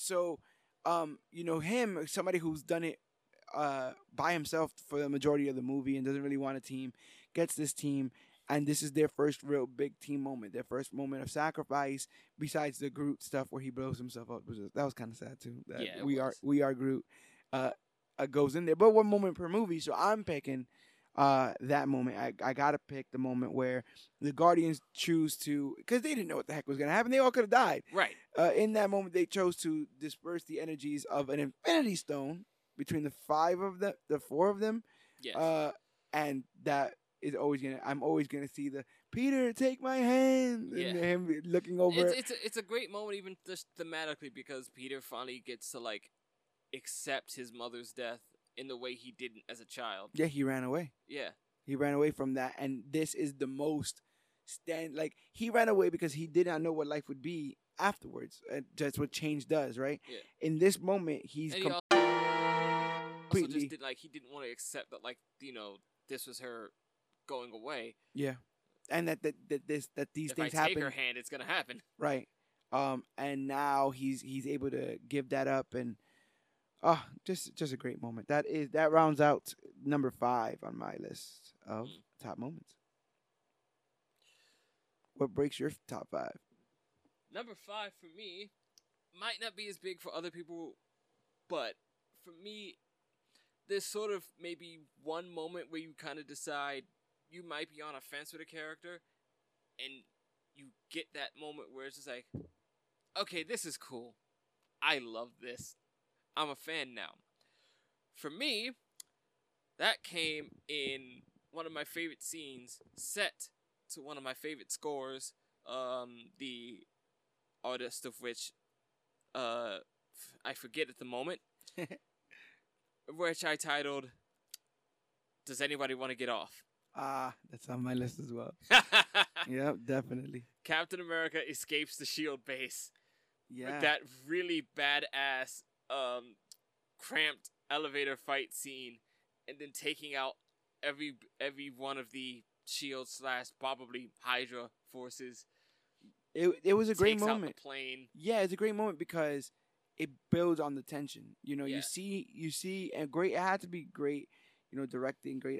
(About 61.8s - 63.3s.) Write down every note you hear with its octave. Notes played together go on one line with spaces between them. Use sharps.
E3 F4 A#4 D5 G5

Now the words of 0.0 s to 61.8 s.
so, um, you know, him, somebody who's done it uh, by himself for the majority of the movie and doesn't really want a team, gets this team, and this is their first real big team moment, their first moment of sacrifice. Besides the Groot stuff where he blows himself up, that was kind of sad too. That Yeah, we are was. we are Groot uh, uh, goes in there, but one moment per movie. So I'm picking. Uh, that moment, I, I gotta pick the moment where the Guardians choose to, because they didn't know what the heck was gonna happen. They all could have died Right. uh, in that moment, they chose to disperse the energies of an Infinity Stone between the five of them, the four of them, Yes. uh, and that is always gonna. I'm always gonna see the Peter take my hand Yeah. and him looking over. it's it's a, it's a great moment even just thematically because Peter finally gets to like accept his mother's death in the way he didn't as a child. yeah, he ran away. Yeah. He ran away from that, and this is the most stand. Like he ran away because he did not know what life would be afterwards. And that's what change does, right? Yeah. In this moment, he's and he also